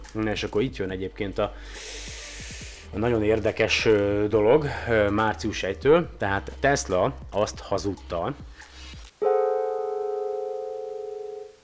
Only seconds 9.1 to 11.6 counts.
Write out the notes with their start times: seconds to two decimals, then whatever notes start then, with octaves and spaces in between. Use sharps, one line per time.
9.22 G#4 A4 C5 F#5